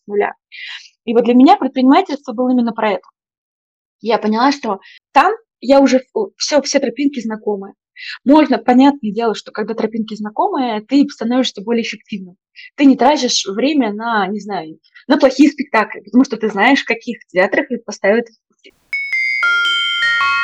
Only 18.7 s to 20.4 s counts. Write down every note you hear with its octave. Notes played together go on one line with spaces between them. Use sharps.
C#7
C7
F6
G7
A#6
C#6